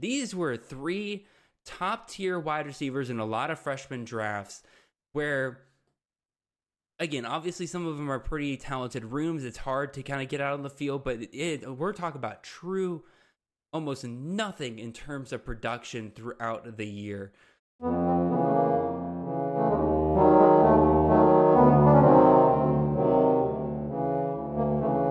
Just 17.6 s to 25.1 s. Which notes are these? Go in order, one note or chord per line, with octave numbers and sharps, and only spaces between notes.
F2 B3
C4
C#3 E3 B3
A3
A#3
F2
C#3 E3
A3
D#2 G#3
D#3 F#3 G3
G#3
D#2 A3
D#3 F#3 A3
D2 B3
D4
C#4
C3 D#3 F#3 C4
D2
C3 D#3 F#3
D2
C#3 E3
D2
A#3
C#3 E3 A3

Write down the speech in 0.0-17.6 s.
These were three top tier wide receivers in a lot of freshman drafts where again, obviously some of them are pretty talented rooms. It's hard to kind of get out on the field, but it, we're talking about true almost nothing in terms of production throughout the year.